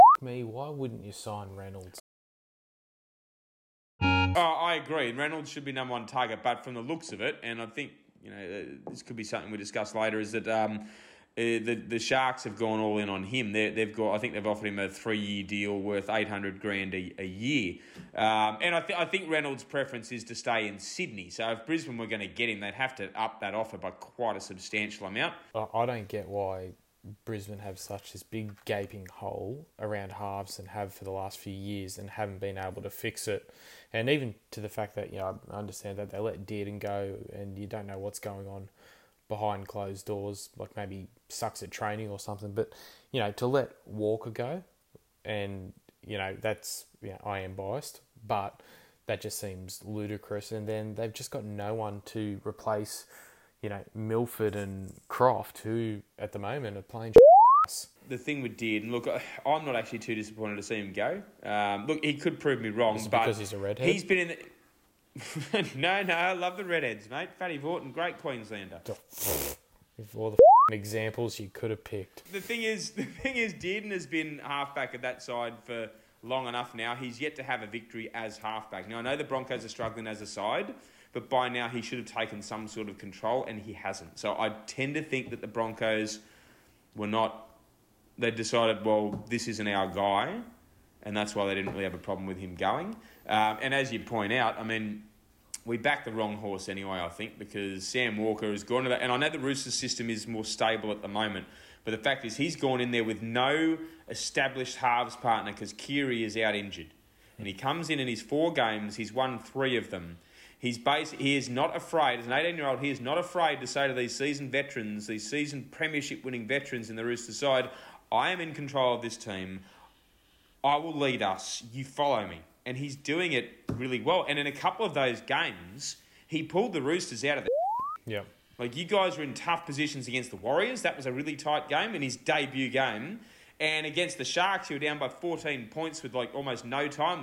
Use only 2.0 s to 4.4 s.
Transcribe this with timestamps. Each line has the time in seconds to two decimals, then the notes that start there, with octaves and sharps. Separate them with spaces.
4.01 F#2 C#4 A#4 G#5 A#5